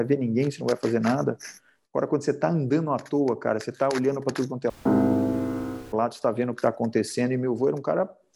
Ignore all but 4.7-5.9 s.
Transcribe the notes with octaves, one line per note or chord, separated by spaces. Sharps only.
C2 G#2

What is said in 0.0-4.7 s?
ver ninguém, você não vai fazer nada. Agora, quando você está andando à toa, cara, você está olhando para tudo quanto é